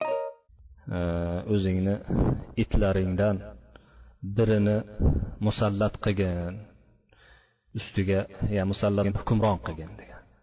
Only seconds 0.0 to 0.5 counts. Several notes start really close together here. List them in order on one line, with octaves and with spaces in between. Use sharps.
D#5 A#5 C#5 A#4